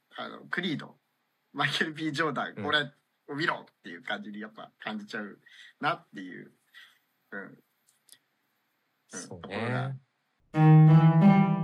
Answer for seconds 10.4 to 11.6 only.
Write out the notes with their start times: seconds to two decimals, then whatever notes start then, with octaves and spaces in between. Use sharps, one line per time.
10.54 D#3
10.87 E3
11.21 G3